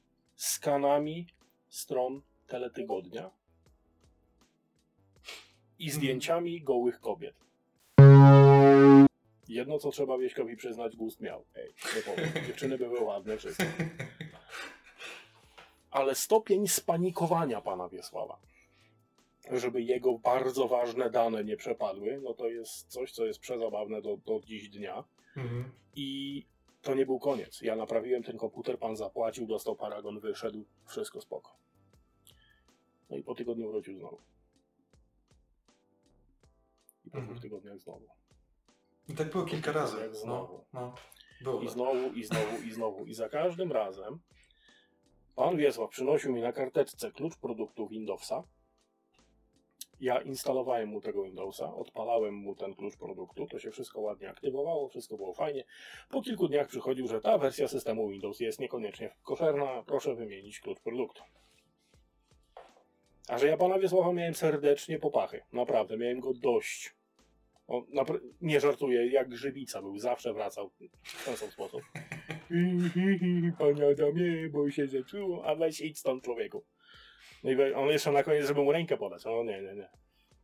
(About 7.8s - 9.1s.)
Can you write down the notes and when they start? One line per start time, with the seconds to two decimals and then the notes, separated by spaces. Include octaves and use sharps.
7.98 C#3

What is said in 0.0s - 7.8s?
skanami stron teletygodnia i zdjęciami gołych kobiet.